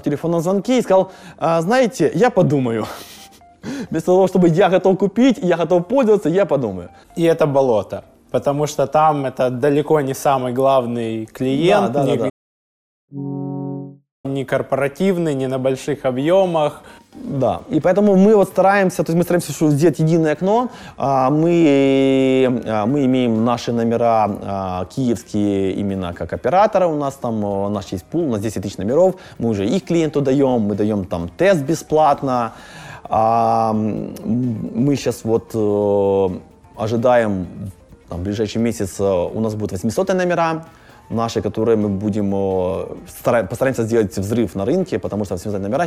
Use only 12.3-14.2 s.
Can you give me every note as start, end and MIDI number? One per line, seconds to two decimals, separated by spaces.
13.12 13.93 49
13.12 13.93 54